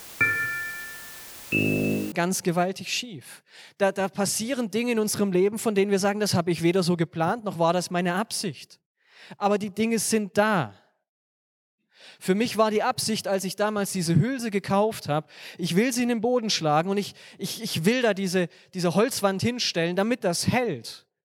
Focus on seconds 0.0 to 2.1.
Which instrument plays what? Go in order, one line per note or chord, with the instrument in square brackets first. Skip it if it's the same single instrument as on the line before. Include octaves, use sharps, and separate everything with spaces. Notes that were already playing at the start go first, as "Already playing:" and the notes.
[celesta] F6 A6 D7
[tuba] G#1 [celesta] E7 F7